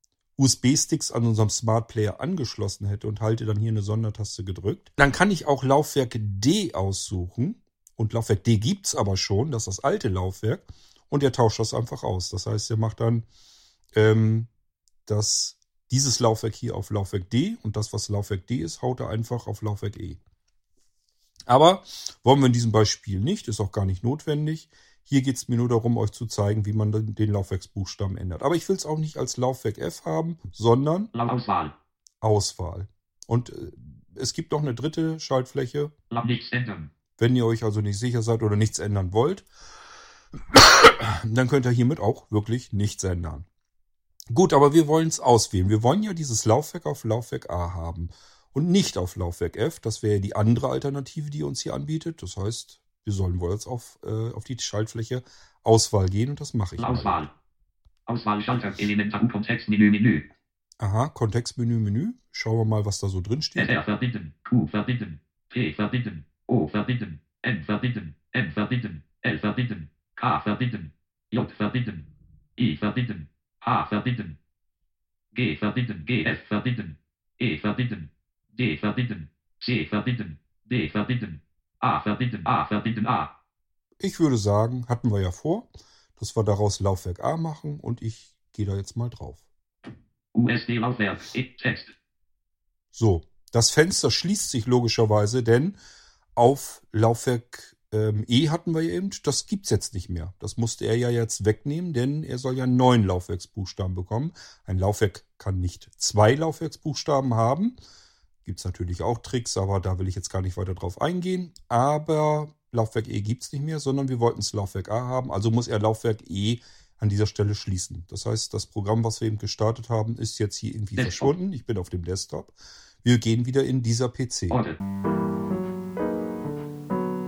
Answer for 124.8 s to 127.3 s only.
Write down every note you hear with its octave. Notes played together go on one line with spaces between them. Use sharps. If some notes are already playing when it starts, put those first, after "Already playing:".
Already playing: G2
E3 G3 A#3
F#3
A#3 D#4 G#4 B4
D3
F#3 B3